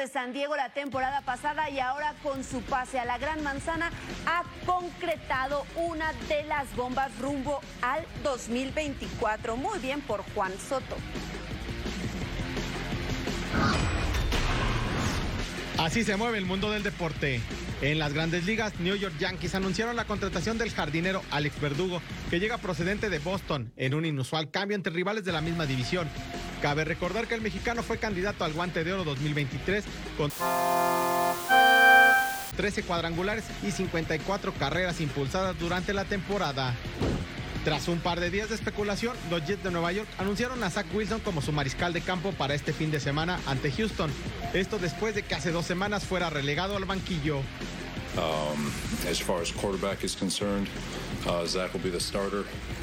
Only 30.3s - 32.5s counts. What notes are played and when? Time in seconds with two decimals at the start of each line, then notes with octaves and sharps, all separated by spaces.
30.40 C3 F3 F4
31.50 A#3 C4 G5